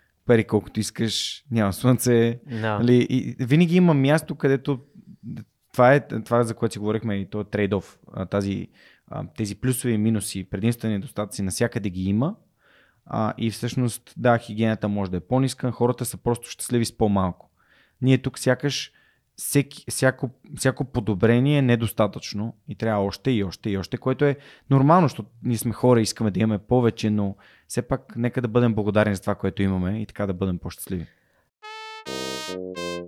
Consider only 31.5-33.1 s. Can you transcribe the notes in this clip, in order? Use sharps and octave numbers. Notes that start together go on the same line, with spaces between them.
A4
C2 D#4
F#2
F2 C5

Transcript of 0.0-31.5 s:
пари колкото искаш, няма слънце. No. Нали, и винаги има място, където това е това, за което си говорихме и то е трейдов. Тази, тези плюсови и минуси, предимствени недостатъци, навсякъде ги има. А, и всъщност, да, хигиената може да е по-ниска, хората са просто щастливи с по-малко. Ние тук сякаш всеки, всяко, всяко подобрение е недостатъчно и трябва още и още и още, което е нормално, защото ние сме хора и искаме да имаме повече, но все пак нека да бъдем благодарни за това, което имаме и така да бъдем по-щастливи.